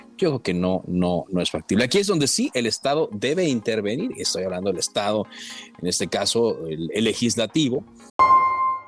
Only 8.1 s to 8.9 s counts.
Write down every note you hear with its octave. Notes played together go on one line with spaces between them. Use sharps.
C6